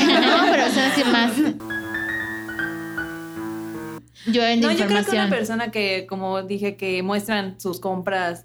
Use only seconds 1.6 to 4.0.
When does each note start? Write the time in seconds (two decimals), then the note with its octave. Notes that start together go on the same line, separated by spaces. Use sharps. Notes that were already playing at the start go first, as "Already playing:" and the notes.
Already playing: A2
1.70 G#6
1.83 A2
1.94 A6
2.09 A#6
2.20 A2 A6
2.48 F#6
2.59 E3 G6
2.98 E3 F#6
3.36 A2
3.74 D#3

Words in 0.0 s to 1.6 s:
pero son las que más.